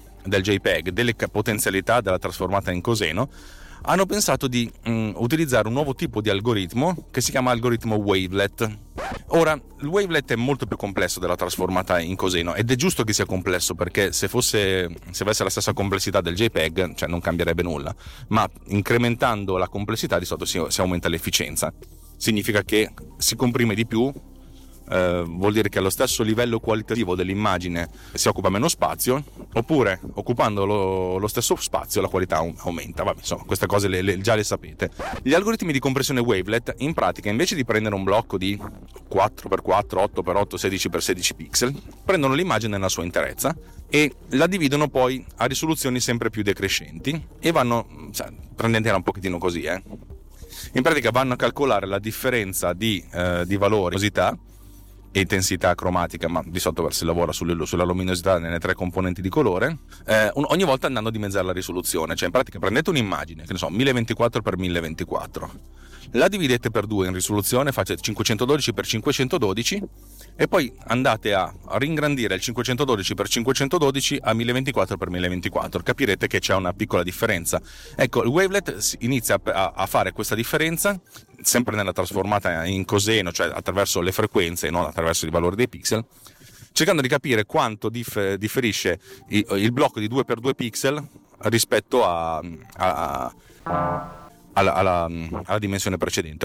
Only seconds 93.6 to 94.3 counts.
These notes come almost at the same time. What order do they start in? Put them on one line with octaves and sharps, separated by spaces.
E3 F2 D3